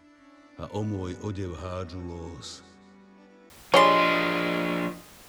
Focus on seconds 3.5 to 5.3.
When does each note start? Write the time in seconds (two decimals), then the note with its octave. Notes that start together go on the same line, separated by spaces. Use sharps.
3.74 F3 G3 D4 G#4 C#5 D#5 C6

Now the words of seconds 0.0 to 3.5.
a o môj odev hádžu lós.